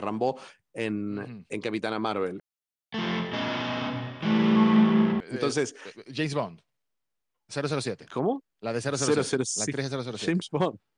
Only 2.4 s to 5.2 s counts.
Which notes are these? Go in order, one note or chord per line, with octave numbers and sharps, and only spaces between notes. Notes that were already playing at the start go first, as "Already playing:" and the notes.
F3 A3
B2 C#4 D#5
E3 G3 A3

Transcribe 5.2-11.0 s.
Eh, Entonces. Eh, James Bond. 007. ¿Cómo? La de 007. La actriz de 007. James Bond.